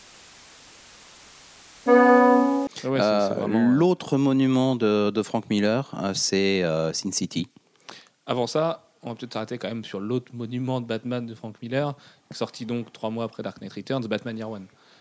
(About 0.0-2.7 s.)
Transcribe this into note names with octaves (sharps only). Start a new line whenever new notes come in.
B3 C#4